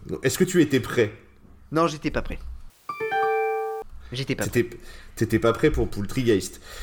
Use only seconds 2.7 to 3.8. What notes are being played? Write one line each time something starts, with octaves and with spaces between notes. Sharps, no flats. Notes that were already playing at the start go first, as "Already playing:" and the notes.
D6
A4
G5
D6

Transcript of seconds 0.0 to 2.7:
est-ce que tu étais prêt? Non, j'étais pas prêt.